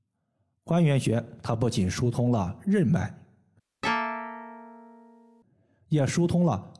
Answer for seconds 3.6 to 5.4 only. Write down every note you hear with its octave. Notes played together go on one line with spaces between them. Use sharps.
A#3 A4 E5